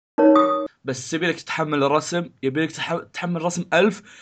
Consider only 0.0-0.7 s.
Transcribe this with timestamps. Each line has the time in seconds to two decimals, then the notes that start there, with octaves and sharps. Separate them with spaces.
0.18 D#4 A#4 C#5
0.36 D#6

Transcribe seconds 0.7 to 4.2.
بس يبي لك تتحمل الرسم يبي لك تحمل رسم ألف